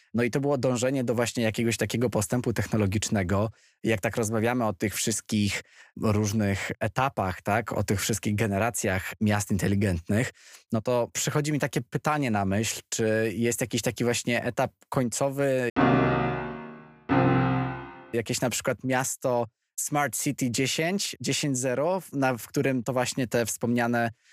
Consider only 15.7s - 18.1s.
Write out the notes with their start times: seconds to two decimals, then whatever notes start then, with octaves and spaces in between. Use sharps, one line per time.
15.76 C2 C3 D#3 F#3 A#3
17.09 C2 C3 F3 C4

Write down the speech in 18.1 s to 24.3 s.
jakieś na przykład miasto Smart City 10, 10.0, w którym to właśnie te wspomniane